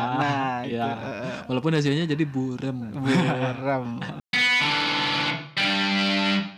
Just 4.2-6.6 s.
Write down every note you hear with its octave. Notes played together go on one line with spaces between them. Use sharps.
B3
D3 E3
G2 G3